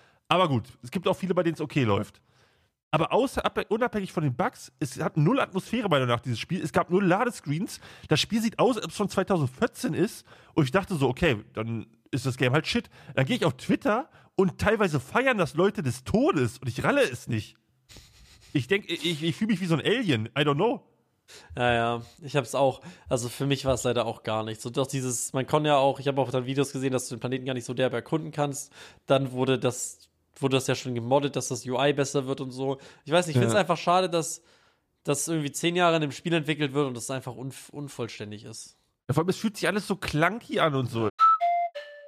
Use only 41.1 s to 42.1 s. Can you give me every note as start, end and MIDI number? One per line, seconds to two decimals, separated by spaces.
41.19 41.34 88
41.40 41.66 77
41.75 42.01 74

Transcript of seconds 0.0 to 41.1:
Aber gut, es gibt auch viele, bei denen es okay läuft. Aber außer, ab- unabhängig von den Bugs, es hat null Atmosphäre meiner nach, dieses Spiel. Es gab null Ladescreens. Das Spiel sieht aus, als ob es von 2014 ist. Und ich dachte so, okay, dann ist das Game halt shit. Dann gehe ich auf Twitter und teilweise feiern das Leute des Todes und ich ralle es nicht. Ich denke, ich, ich fühle mich wie so ein Alien. I don't know. Ja, ja, ich habe es auch. Also für mich war es leider auch gar nicht. So doch dieses, man kann ja auch, ich habe auch dann Videos gesehen, dass du den Planeten gar nicht so derb erkunden kannst. Dann wurde das, wurde das ja schon gemoddet, dass das UI besser wird und so. Ich weiß nicht, ich finde es Ja. einfach schade, dass das irgendwie zehn Jahre in dem Spiel entwickelt wird und das einfach unf unvollständig ist. Ja, Vor allem, es fühlt sich alles so clunky an und so.